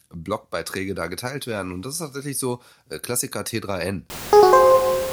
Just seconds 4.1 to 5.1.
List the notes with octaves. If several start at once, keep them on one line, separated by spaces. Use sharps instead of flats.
G#4
F#4
C5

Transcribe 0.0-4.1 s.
Blogbeiträge da geteilt werden. Und das ist tatsächlich so äh, Klassiker T3N.